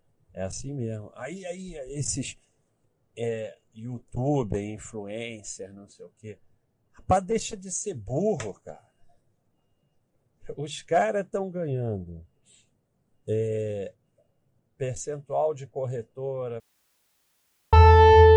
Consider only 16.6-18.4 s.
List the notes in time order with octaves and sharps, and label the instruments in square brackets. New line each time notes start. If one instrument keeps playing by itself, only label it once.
[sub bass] E2 [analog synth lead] A4